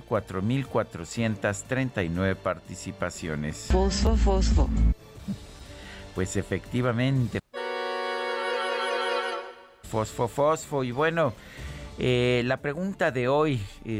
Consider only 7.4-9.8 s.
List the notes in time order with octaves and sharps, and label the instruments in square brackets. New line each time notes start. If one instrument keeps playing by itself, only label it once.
[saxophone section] B3 F#4 G4 A#4 B4 C#5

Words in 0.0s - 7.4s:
4.439 participaciones. Fosfo, fosfo. Pues efectivamente,